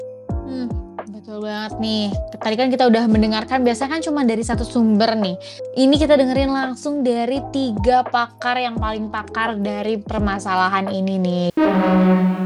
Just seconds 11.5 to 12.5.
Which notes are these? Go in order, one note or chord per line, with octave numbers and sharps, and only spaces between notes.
D#4
G3
F#3